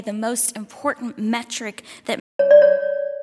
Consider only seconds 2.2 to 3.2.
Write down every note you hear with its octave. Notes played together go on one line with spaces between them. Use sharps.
C#5
D5
C#5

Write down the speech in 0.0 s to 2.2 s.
the most important metric that